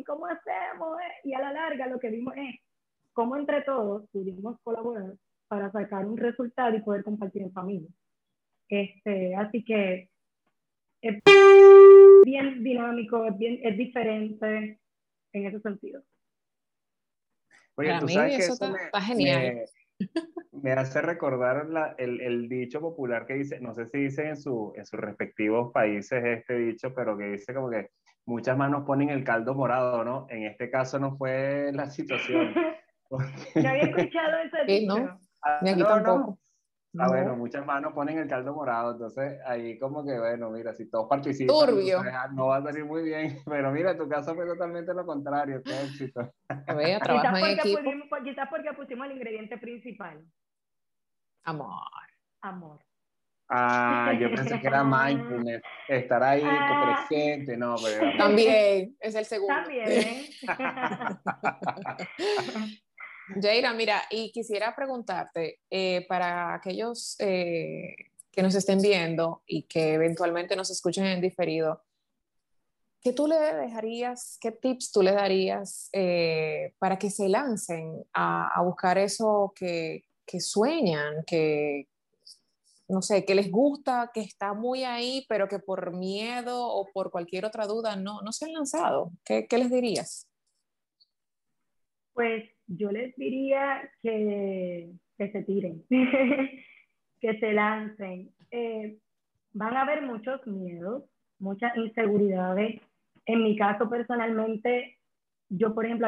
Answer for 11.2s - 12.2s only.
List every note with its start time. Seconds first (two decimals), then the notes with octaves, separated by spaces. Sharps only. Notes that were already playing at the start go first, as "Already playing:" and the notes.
11.27 G4